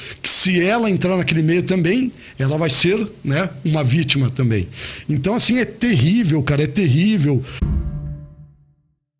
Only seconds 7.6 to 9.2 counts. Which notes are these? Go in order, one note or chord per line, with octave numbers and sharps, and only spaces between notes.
D3